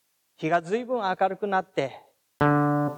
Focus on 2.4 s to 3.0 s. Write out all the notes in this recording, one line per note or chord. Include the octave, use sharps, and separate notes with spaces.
D3